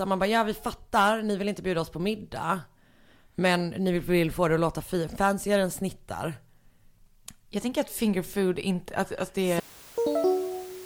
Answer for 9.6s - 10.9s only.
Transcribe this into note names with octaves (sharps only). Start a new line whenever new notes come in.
A#4
D4
E5
F#4